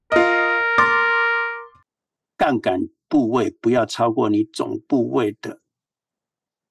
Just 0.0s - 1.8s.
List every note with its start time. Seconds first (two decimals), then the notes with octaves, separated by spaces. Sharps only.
0.12 F4 A#4 D#5
0.78 C6 D6 A6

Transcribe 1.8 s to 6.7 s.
杠杆部位不要超过你总部位的。